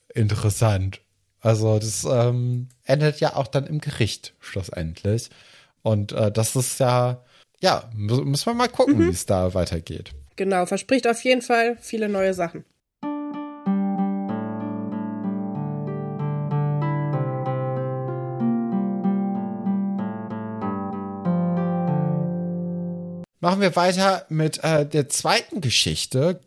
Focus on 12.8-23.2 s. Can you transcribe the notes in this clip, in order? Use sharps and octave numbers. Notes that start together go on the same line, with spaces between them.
D4
D4
G3
G3
A2
D4
A2
G3
D3
G4
D3
D3
E4
C3
C3
C4
F4
A#3
G3
G3
A2
G3
A2
A2
G2
G2
F3
G4
D3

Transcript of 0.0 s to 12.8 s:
interessant. Also das ähm, endet ja auch dann im Gericht schlussendlich. Und äh, das ist ja, ja, müssen wir mal gucken, mhm. wie es da weitergeht. Genau, verspricht auf jeden Fall viele neue Sachen.